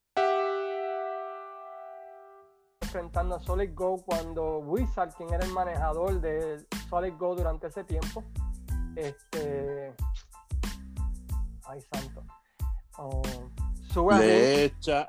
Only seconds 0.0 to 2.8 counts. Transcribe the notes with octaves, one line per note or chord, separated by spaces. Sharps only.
G4 E5 F#5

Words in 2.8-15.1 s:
enfrentando a Solid Go cuando Wizard, quien era el manejador de Solid Go durante ese tiempo, este. Ay, santo. Sube, al ring, Le echa,